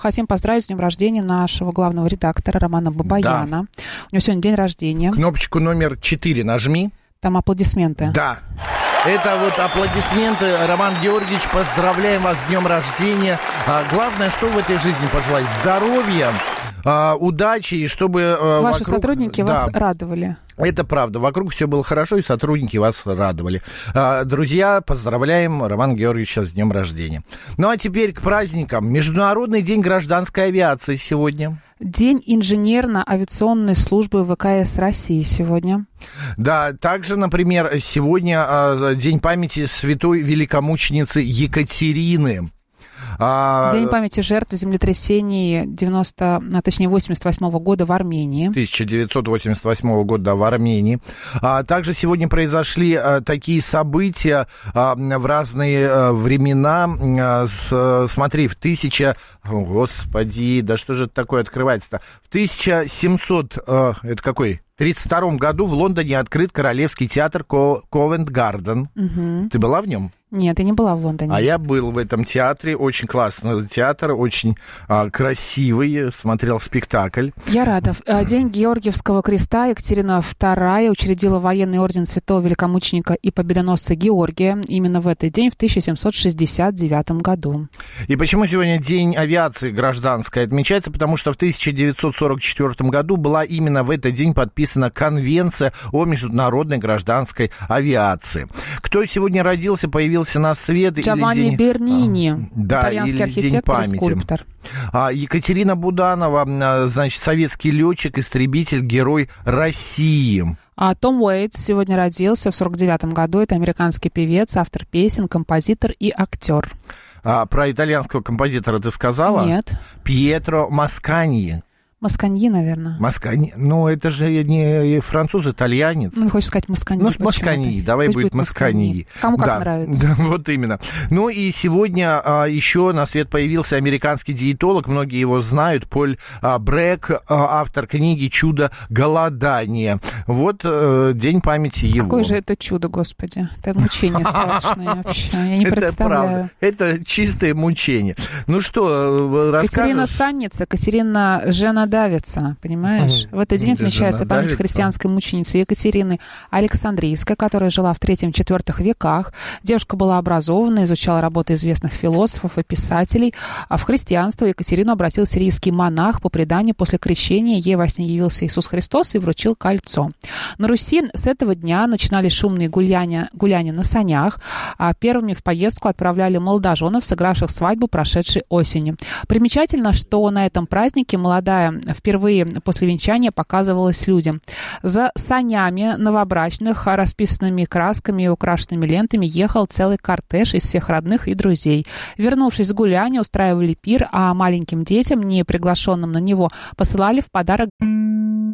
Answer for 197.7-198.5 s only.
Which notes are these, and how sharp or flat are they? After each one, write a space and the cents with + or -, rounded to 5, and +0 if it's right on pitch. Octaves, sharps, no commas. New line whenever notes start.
A3 -35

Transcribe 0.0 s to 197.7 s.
хотим поздравить с днем рождения нашего главного редактора Романа Бабаяна. У него сегодня день рождения. Кнопочку номер 4 нажми. Там аплодисменты. Да. Это вот аплодисменты. Роман Георгиевич, поздравляем вас с днем рождения. А, главное, что в этой жизни пожелать? Здоровья, а, удачи, и чтобы... а, Ваши вокруг- сотрудники Да. вас радовали. Это правда. Вокруг все было хорошо, и сотрудники вас радовали. А, Друзья, поздравляем Роман Георгиевича с днем рождения. Ну а теперь к праздникам. Международный день гражданской авиации сегодня. День инженерно-авиационной службы ВКС России сегодня. Да, также, например, сегодня а, день памяти святой великомученицы Екатерины. А, День памяти жертв землетрясений 90, а, точнее 88 года в Армении. 1988 года в Армении. А, также сегодня произошли а, такие события а, в разные а, времена. А, с- смотри, в 1000... О, Господи, да что же это такое открывается-то? В 1700... а, это какой? 32 году в Лондоне открыт Королевский театр Ковент-Гарден. Ты была в нем? Нет, я не была в Лондоне. А я был в этом театре, очень классный театр, очень а, красивый, смотрел спектакль. Я рада. А, День Георгиевского креста Екатерина II учредила военный орден святого великомученика и победоносца Георгия именно в этот день, в 1769 году. И почему сегодня День авиации гражданской отмечается? Потому что в 1944 году была именно в этот день подписана Конвенция о международной гражданской авиации. Кто сегодня родился, появился на свет? или Джованни день- Бернини, А, да, итальянский архитектор и скульптор. А, Екатерина Буданова, а, значит, советский летчик, истребитель, герой России. А Том Уэйтс сегодня родился в 49 году. Это американский певец, автор песен, композитор и актер. А, про итальянского композитора ты сказала? Нет. Пьетро Масканьи. Масканьи, наверное. Маскани. Ну, это же не француз, итальянец. Ну, хочешь сказать Масканьи. Ну. Маскани, давай Пусть будет Маскани. Кому как да, нравится. Да, вот именно. Ну и сегодня а, еще на свет появился американский диетолог, многие его знают, Поль а, Брэк, а, автор книги «Чудо голодания». Вот э, день памяти его. Какое же это чудо, господи. Это мучение страшное вообще. Я не это представляю. правда. Это чистое мучение. Ну что, э, расскажешь? Катерина Санница, Катерина Женаде, давится, понимаешь? В этот день отмечается память христианской мученицы Екатерины Александрийской, которая жила в третьем-четвертых веках. Девушка была образована, изучала работы известных философов и писателей. А в христианство Екатерину обратил сирийский монах по преданию после крещения. Ей во сне явился Иисус Христос и вручил кольцо. На Руси с этого дня начинались шумные гуляния, гуляния на санях, а первыми в поездку отправляли молодоженов, сыгравших свадьбу прошедшей осенью. Примечательно, что на этом празднике молодая впервые после венчания показывалась людям. За санями новобрачных, расписанными красками и украшенными лентами, ехал целый кортеж из всех родных и друзей. Вернувшись с гуляния, устраивали пир, а маленьким детям, не приглашенным на него, посылали в подарок